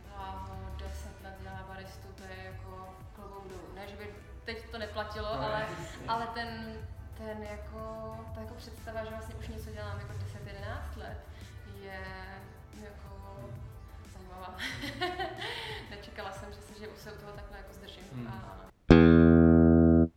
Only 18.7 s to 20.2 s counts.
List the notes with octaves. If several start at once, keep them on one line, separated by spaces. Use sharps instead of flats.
E2